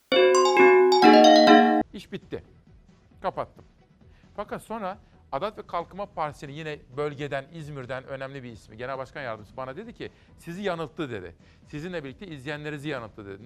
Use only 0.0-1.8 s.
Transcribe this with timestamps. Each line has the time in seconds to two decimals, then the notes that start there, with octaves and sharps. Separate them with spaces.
0.12 C4 F#4 C5
0.35 C6
0.45 G#5
0.57 C4 F#4
0.92 G#5
1.02 A#3 D#4 G#4 F#5
1.14 D#5
1.24 F5
1.36 F#5
1.47 A#3 D#4 G#4 F5